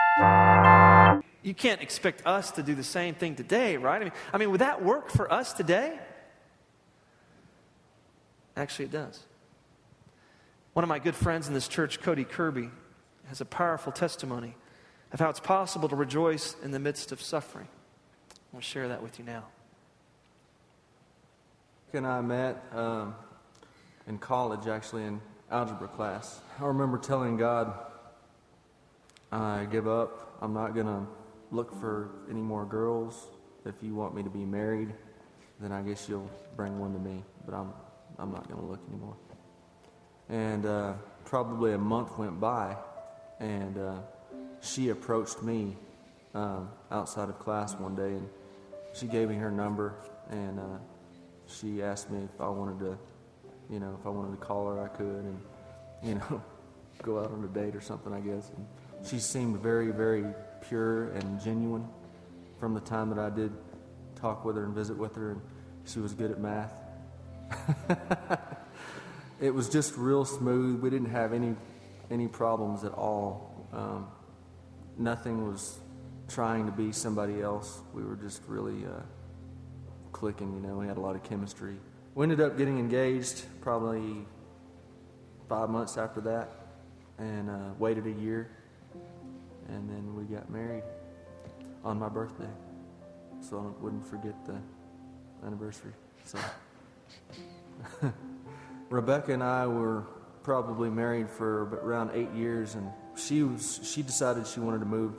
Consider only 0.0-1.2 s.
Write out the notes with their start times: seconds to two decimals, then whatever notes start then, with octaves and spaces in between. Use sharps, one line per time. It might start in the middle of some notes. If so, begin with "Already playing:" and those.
Already playing: F5 A5
0.19 G2 F3
0.64 A5 C6